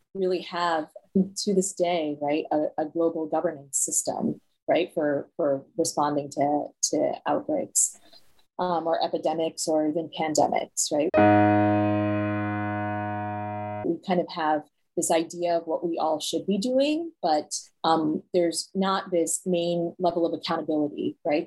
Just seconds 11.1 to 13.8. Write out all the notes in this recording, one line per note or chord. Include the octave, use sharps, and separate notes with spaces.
G#2 D#5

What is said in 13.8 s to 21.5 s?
We kind of have this idea of what we all should be doing, but um, there's not this main level of accountability, right?